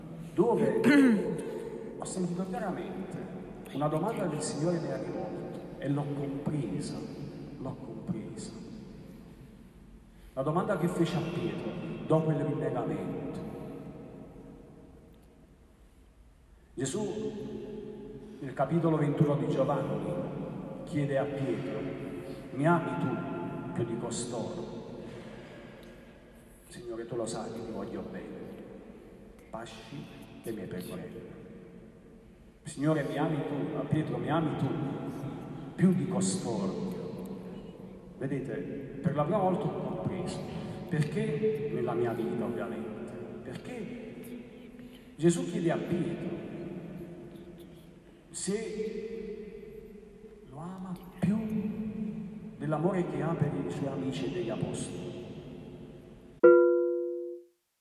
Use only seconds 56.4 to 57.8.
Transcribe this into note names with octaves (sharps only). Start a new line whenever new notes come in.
F4 B4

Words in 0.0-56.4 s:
dove ho sentito veramente una domanda il Signore mi ha rivolto e l'ho compresa, l'ho compresa. La domanda che fece a Pietro dopo il rinnegamento. Gesù, nel capitolo 21 di Giovanni, chiede a Pietro, mi ami tu più di costoro? Signore, tu lo sai che ti voglio bene. Pasci le mie pecorelle. Signore, mi ami tu, a Pietro, mi ami tu più di costoro. Vedete, per la prima volta ho compreso. Perché nella mia vita, ovviamente? Perché Gesù chiede a Pietro se lo ama più dell'amore che ha per i suoi amici e degli apostoli.